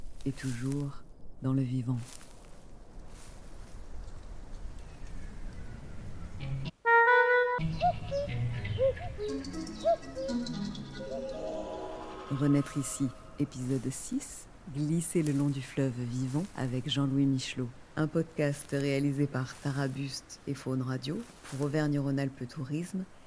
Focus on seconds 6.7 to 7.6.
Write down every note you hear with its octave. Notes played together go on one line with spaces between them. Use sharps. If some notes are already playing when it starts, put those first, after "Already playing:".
A#4
B4
B4